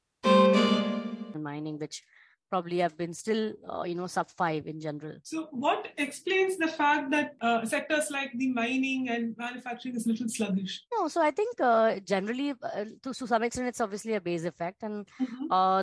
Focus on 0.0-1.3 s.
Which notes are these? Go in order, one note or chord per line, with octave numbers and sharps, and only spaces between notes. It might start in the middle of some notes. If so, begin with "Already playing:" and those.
G3 A3 C5
G#3 A#3 D5